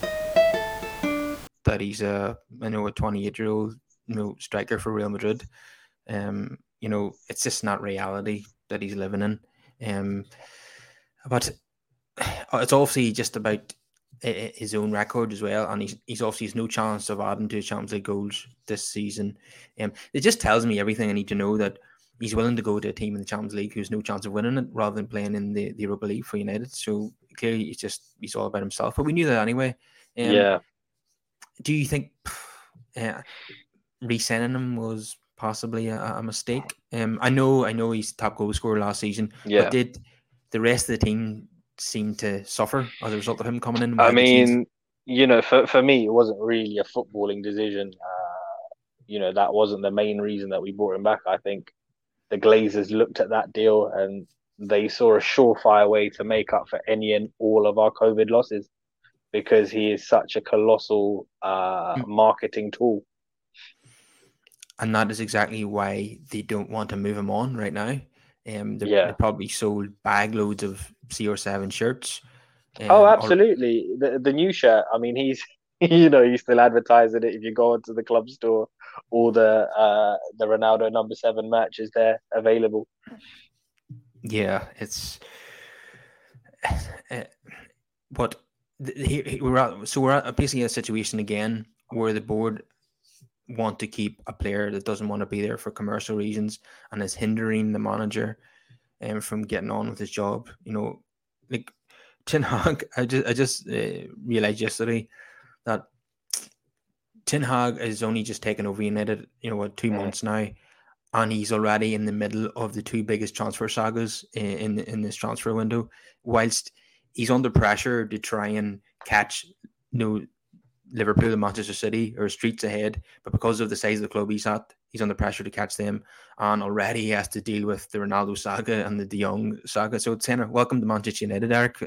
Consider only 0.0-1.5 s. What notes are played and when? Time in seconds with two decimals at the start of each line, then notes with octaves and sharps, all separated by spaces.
0.03 D#5
0.36 E5
0.54 A4
0.82 A4
1.03 D4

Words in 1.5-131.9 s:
that he's a, I know, a 28 year old, you know, striker for Real Madrid. Um, you know, it's just not reality that he's living in. Um, but it's obviously just about his own record as well, and he's, he's obviously has no chance of adding to Champions League goals this season. Um, it just tells me everything I need to know that he's willing to go to a team in the Champions League who's no chance of winning it, rather than playing in the, the Europa League for United. So clearly, he's just he's all about himself. But we knew that anyway. Um, yeah. Do you think uh, re-signing him was possibly a, a mistake? Um, I know, I know he's top goal scorer last season. Yeah. But did the rest of the team seem to suffer as a result of him coming in? I mean, you know, for, for me, it wasn't really a footballing decision. Uh, you know, that wasn't the main reason that we brought him back. I think the Glazers looked at that deal and they saw a surefire way to make up for any and all of our COVID losses because he is such a colossal uh, mm. marketing tool. And that is exactly why they don't want to move him on right now. Um, they, yeah. they probably sold bag loads of CR7 shirts. Um, oh, absolutely. Or... The the new shirt. I mean, he's you know he's still advertising it. If you go onto the club store, all the uh, the Ronaldo number seven match is there available. Yeah, it's. Uh, but we're at, so we're at basically in a situation again where the board want to keep a player that doesn't want to be there for commercial reasons and is hindering the manager um, from getting on with his job. You know, like Ten Hag, I just I just uh, realized yesterday that Ten Hag is only just taken over United. You know, what two months now, and he's already in the middle of the two biggest transfer sagas in in, in this transfer window. Whilst he's under pressure to try and catch you know Liverpool and Manchester City or streets ahead, but because of the size of the club he's at, he's under pressure to catch them. And already he has to deal with the Ronaldo saga and the De Jong saga. So, Tanner, welcome to Manchester United, Erik.